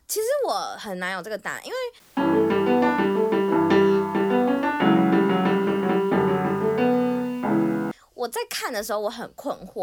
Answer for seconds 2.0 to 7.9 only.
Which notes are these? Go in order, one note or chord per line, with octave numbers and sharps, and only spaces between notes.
G2 E3 C#4
A3
G3
B3
D4
G3
A3
G3
G2 E3
G3
G3
B3
C#4
D4
C#2 C#3 E3 F#3
F#3
G3
F#3
G3
G3
F#3
G3
F#2 D3 G3
F#3
G3
A3
B3
C#2 C#3 E3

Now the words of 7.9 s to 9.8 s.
我在看的时候我很困惑。